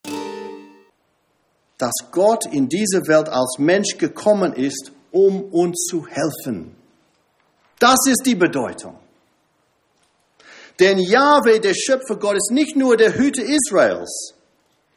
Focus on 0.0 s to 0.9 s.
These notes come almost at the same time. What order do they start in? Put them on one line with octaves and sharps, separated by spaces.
D4 G#3 A4 A#4 G4